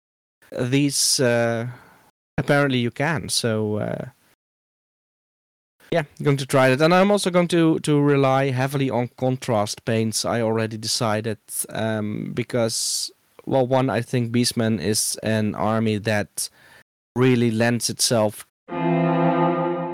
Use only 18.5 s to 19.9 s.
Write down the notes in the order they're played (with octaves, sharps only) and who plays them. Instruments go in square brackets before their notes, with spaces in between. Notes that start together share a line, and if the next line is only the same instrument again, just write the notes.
[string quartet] E3 F3 C4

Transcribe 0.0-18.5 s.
these uh, apparently you can. So. Yeah, going to try that, and I'm also going to to rely heavily on contrast paints. I already decided um, because, well, one, I think Beastman is an army that really lends itself